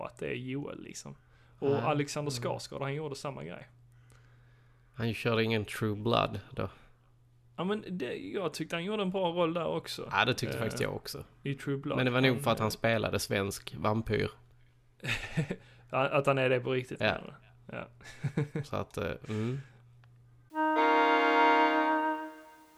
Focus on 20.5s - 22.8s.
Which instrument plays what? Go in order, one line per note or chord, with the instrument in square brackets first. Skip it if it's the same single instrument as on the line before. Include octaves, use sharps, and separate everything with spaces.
[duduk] D#4
[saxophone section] C#4 F4 A#4